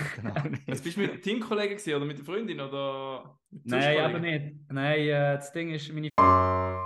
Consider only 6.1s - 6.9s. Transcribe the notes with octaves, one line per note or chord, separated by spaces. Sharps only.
F#2 C6 D6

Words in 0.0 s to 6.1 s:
genau Jetzt nicht. bist du mit Teamkollegen gewesen, oder mit der Freundin oder Nein, aber nicht. Nein, äh, das Ding ist, meine